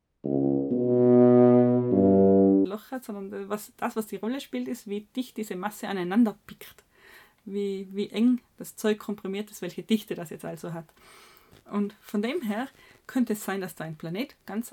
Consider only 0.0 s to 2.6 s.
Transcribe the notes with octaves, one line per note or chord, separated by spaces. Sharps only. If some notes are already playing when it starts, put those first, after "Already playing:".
C#2
B2
G2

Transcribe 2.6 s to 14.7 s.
Loch hat, sondern was, das, was die Rolle spielt, ist, wie dicht diese Masse aneinander pickt. Wie, wie eng das Zeug komprimiert ist, welche Dichte das jetzt also hat. Und von dem her könnte es sein, dass da ein Planet ganz